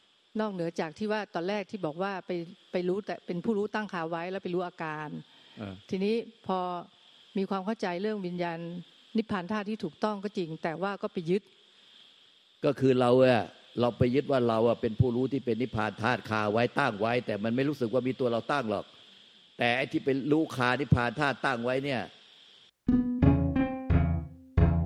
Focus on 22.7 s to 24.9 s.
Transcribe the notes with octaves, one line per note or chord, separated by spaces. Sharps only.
B3
E2 C#3 C#4
C4
E2 C#3
E2 C#3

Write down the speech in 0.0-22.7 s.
นอกเหนือจากที่ว่าตอนแรกที่บอกว่าไปไปรู้แต่เป็นผู้รู้ตั้งขาไว้แล้วไปรู้อาการเออทีนี้พอมีความเข้าใจเรื่องวิญญาณนิพพานธาตุที่ถูกต้องก็จริง แต่ว่าก็ไปยึดก็คือเราอะเราไปยึดว่าเราอะเป็นผู้รู้ที่เป็นนิพพานธาตุคาไว้ตั้งไว้ แต่มันไม่รู้สึกว่ามีตัวเราตั้งหรอกแต่ไอ้ที่เป็นรู้คานิพพานธาตุตั้งไว้เนี่ย